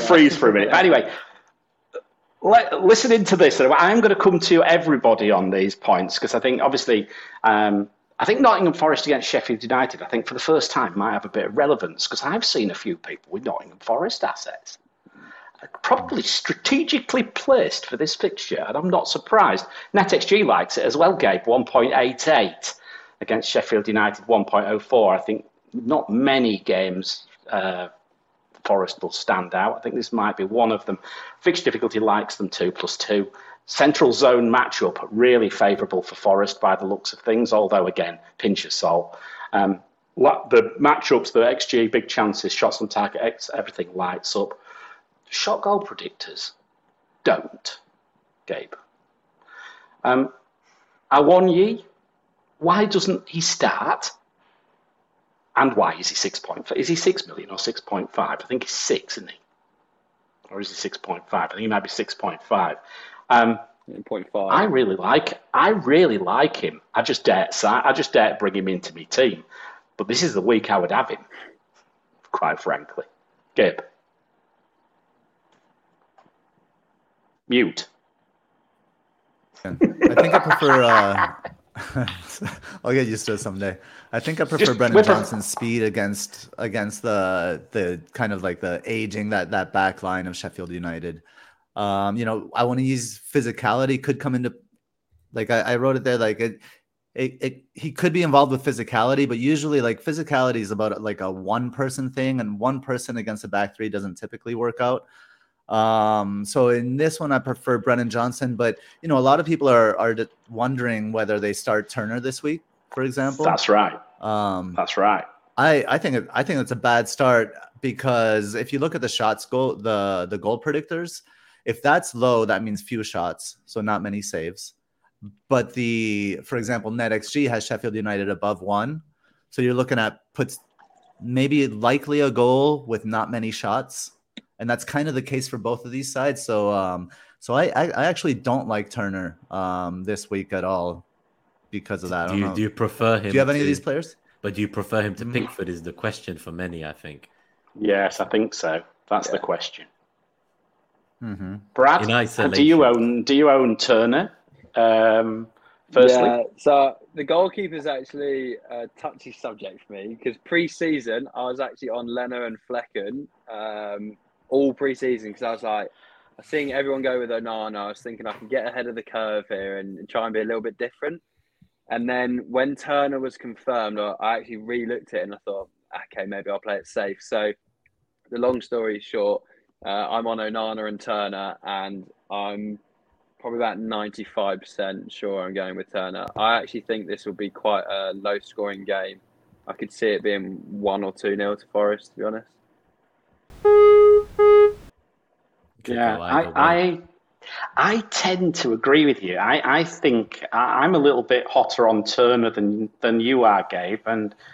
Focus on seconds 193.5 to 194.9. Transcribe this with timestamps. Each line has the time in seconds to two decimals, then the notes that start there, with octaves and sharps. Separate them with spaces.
193.65 G#4
194.39 G#4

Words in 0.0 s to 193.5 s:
freeze for a minute. But Anyway, let, listening to this, I'm going to come to everybody on these points because I think obviously, um, I think Nottingham Forest against Sheffield United, I think for the first time might have a bit of relevance because I've seen a few people with Nottingham Forest assets. Probably strategically placed for this fixture, and I'm not surprised. NetXG likes it as well, Gabe, 1.88 against Sheffield United, 1.04. I think not many games uh, Forest will stand out. I think this might be one of them. Fixture difficulty likes them two plus two. Central zone matchup really favourable for Forest by the looks of things, although again, pinch of salt. Um, the matchups, the XG, big chances, shots on target, X, everything lights up. Shot goal predictors. don't, Gabe. Um, Awoniyi, why doesn't he start? And why is he six point five? Is he six million or six point five? I think he's six, isn't he? Or is he six point five? I think he might be six point five. Um, Point five. I really like. I really like him. I just dare. I just dare bring him into my team. But this is the week I would have him. Quite frankly, Gabe. Mute. I think I prefer. Uh, I'll get used to it someday. I think I prefer Just a- Johnson's speed against against the the kind of like the aging that that back line of Sheffield United. Um, you know, I want to use physicality could come into like I, I wrote it there like it, it it he could be involved with physicality, but usually like physicality is about like a one person thing, and one person against a back three doesn't typically work out. Um, so in this one, I prefer Brennan Johnson, but you know, a lot of people are are wondering whether they start Turner this week, for example. That's right. um, That's right. I I think it, I think it's a bad start because if you look at the shots goal the the goal predictors, if that's low, that means few shots, so not many saves. But the for example, net XG has Sheffield United above one, so you're looking at puts maybe likely a goal with not many shots, and that's kind of the case for both of these sides. So um, so I I, I actually don't like Turner um this week at all because of that. I Do don't you know. do you prefer him? Do you have any of these players? But do you prefer him to Mm. Pickford? Is the question for many, I think. Yes, I think so. That's the question. Mm-hmm. Brad, In isolation. do you own do you own Turner? Um, firstly, Yeah, so the goalkeeper is actually a touchy subject for me because pre-season I was actually on Leno and Flekken um, all pre-season because I was like, I seeing everyone go with Onana. I was thinking I can get ahead of the curve here and, and try and be a little bit different. And then when Turner was confirmed, I, actually re-looked it and I thought, okay, maybe I'll play it safe. So the long story short, uh, I'm on Onana and Turner, and I'm probably about 95% sure I'm going with Turner. I actually think this will be quite a low scoring game. I could see it being 1 or 2 nil to Forest, to be honest.